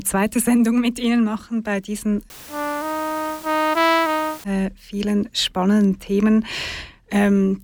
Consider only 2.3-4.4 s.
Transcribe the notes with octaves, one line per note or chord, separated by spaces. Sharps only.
D4
D#4
D#4
E4
D#4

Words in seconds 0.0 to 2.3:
zweite Sendung mit Ihnen machen bei diesen